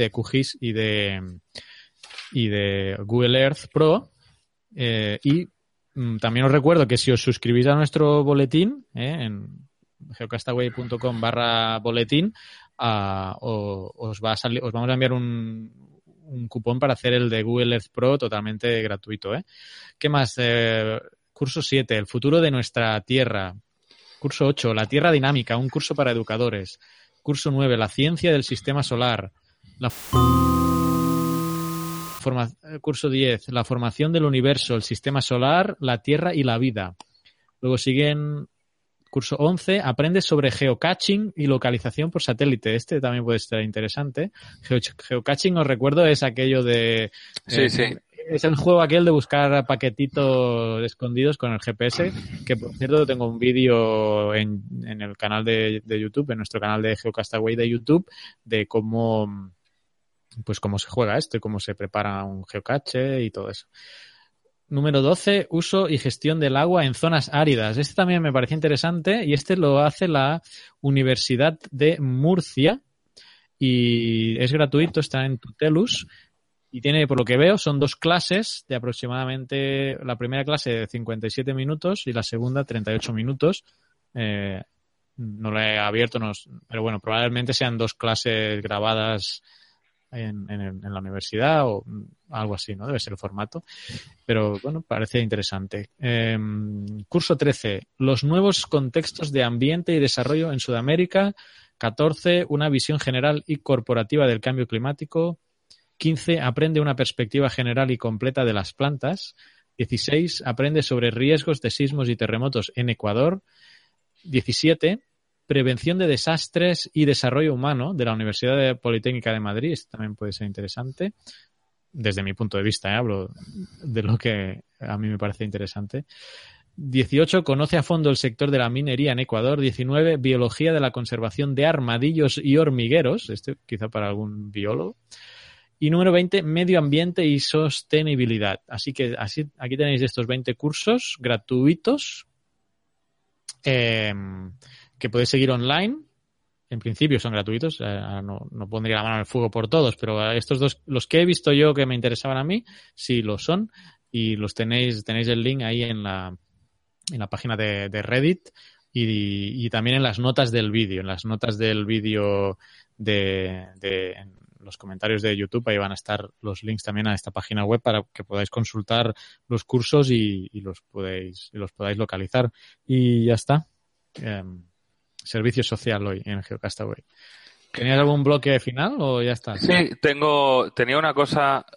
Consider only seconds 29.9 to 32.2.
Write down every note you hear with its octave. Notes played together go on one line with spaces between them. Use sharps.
E2 B2 E3 C4 F#4 C6 D#6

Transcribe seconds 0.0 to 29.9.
de QGIS y de, y de Google Earth Pro. Eh, y también os recuerdo que si os suscribís a nuestro boletín eh, en geocastaway.com barra boletín, ah, os, a vamos a enviar un, un cupón para hacer el de Google Earth Pro totalmente gratuito. ¿eh? ¿Qué más? Eh, curso 7, el futuro de nuestra Tierra. Curso 8, la Tierra dinámica, un curso para educadores. Curso 9, la ciencia del sistema solar. La